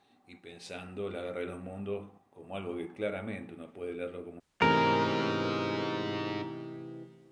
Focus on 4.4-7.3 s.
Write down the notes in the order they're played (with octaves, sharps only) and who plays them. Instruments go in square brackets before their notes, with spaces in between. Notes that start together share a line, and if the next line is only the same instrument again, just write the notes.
[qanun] C3 [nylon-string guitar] E3 A3 C#4 [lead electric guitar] D#4 G#4 [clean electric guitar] A#4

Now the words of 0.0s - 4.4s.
y pensando la guerra de los mundos como algo que claramente uno puede leerlo como